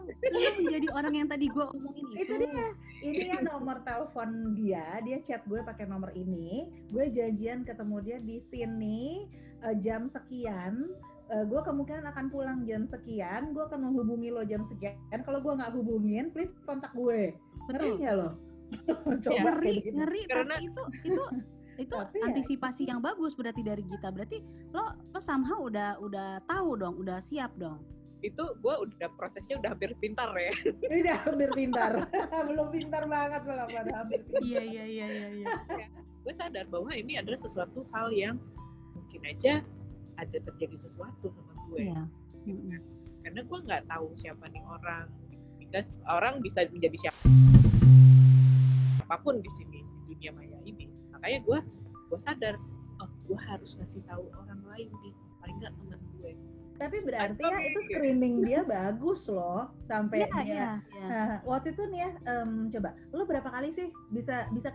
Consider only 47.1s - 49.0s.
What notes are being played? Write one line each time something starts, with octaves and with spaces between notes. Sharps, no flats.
C3
G#2
A2
G#2
A2
C3